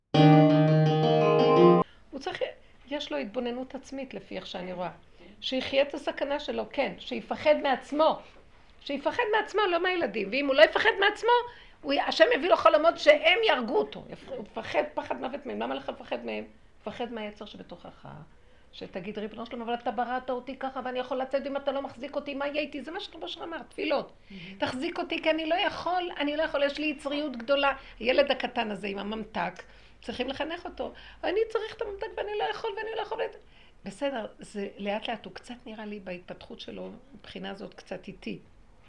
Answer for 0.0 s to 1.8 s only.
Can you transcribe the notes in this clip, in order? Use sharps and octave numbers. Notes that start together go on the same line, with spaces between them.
D#3 D4
D4
D#3
D#3
D#3
A#3
G#3
C4
F3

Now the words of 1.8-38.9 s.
הוא צריך, יש לו התבוננות עצמית לפי איך שאני רואה. שיחיה את הסכנה שלו, כן, שיפחד מעצמו. שיפחד מעצמו, לא מהילדים. ואם הוא לא יפחד מעצמו, הוא, השם יביא לו חלומות שהם יהרגו אותו. הוא יפחד פחד מוות מהם. למה לך לפחד מהם? פחד מהיצר שבתוכך. שתגיד ריבונו שלום, אבל אתה בראת אותי ככה ואני יכול לצאת אם אתה לא מחזיק אותי, מה יהיה איתי? זה מה שרבו שלום אמר, תפילות. תחזיק אותי כי אני לא יכול, אני לא יכול, יש לי יצריות גדולה. הילד הקטן הזה עם הממתק, צריכים לחנך אותו. אני צריך את הממתק ואני לא יכול ואני לא יכול. בסדר, זה לאט לאט, הוא קצת נראה לי בהתפתחות שלו, מבחינה זאת קצת איטי.